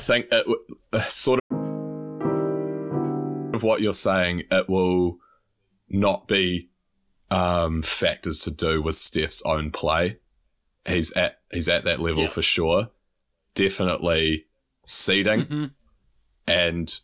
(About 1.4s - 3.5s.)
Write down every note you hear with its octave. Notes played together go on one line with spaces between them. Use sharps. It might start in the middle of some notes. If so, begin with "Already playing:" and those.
D#3 G#3 C4
D#3 G3 C4 E4 G4
D3 F#3 B3 E4 G4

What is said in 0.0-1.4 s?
think it, w- sort